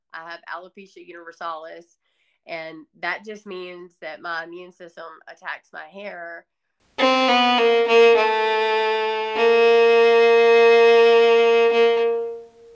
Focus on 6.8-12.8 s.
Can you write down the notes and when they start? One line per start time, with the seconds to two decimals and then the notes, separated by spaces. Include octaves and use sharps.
6.99 C4
7.28 B3
7.59 A#3
7.87 A#3
8.17 A3
9.35 A#3
11.72 A#3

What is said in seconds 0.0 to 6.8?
I have alopecia universalis, and that just means that my immune system attacks my hair."